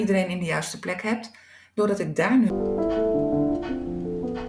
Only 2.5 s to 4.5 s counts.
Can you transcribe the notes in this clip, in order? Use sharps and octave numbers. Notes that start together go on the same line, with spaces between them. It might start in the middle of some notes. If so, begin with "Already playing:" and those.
Already playing: G3 B3 F4
A4
E4
A3
D3
D3
F4
C4
F3
A4
B3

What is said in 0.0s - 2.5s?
iedereen in de juiste plek hebt. Doordat ik daar nu